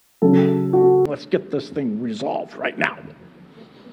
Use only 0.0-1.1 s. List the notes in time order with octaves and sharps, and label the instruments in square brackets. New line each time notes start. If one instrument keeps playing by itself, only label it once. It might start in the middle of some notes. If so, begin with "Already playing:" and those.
[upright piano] C#3 F#3 A4
F#4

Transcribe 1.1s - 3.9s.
Let's get this thing resolved right now.